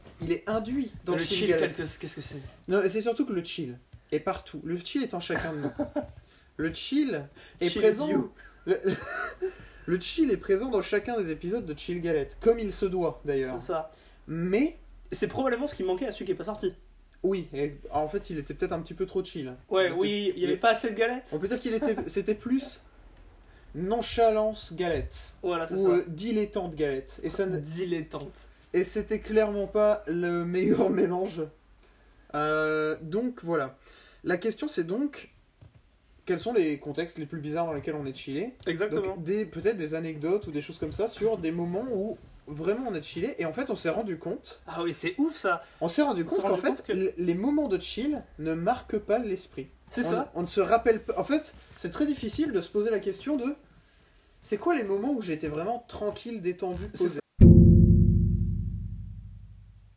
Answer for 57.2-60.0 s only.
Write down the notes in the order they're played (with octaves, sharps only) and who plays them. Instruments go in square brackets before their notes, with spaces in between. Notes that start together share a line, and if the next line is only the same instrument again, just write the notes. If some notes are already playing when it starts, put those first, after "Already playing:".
[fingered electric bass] G1 E2 A2 F3